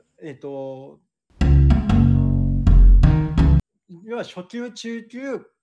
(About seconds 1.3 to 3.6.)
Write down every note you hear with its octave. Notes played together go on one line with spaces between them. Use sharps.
C#2
G#3
F#1
F1
D#3
C#2 E3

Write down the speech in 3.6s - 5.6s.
いわゆる初級、中級、